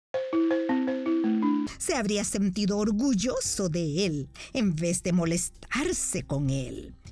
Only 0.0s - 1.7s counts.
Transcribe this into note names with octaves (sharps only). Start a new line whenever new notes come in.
C5
E4
C5
C4
C5
E4
A3
D4